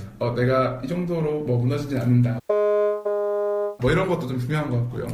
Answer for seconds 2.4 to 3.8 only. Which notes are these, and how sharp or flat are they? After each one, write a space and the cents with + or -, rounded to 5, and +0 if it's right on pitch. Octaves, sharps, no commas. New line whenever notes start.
G#3 +0
G#3 -20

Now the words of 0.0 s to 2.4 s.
어, 내가 이 정도로 뭐 무너지지 않는다.